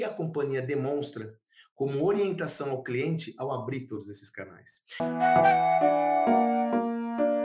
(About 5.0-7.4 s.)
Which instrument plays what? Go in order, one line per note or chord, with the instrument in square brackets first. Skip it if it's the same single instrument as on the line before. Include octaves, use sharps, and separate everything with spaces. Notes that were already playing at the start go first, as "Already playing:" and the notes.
Already playing: [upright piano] E3 B3
[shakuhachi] F#5
[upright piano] E3
[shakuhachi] G5
F#5
[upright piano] D4 [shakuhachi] F#5
[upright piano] A#3
A#3
D4